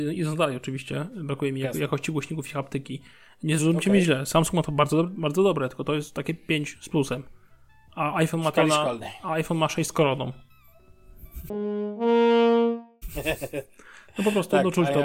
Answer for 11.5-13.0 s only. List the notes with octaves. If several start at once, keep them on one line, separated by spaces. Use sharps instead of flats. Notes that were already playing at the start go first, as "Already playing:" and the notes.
Already playing: G#3
A#3